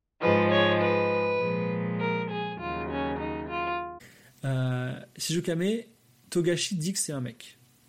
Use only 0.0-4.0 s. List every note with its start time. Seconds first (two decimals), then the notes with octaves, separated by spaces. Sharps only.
0.21 G#2 F3 G#3 B4
0.50 C#5
0.81 B4
1.40 A#2 F3 G#3
1.99 A#4
2.30 G#4
2.59 D#2 C#3 F#3 F4
2.89 C#4
3.18 D#4
3.48 F4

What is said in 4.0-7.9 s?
Euh, Kame, Togashi dit que c'est un mec.